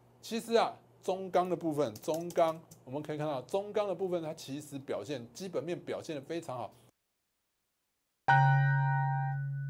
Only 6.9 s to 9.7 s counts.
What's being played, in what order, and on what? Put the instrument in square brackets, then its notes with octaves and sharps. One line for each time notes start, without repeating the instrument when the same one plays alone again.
[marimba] C#3 [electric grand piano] G5 A#5 F#6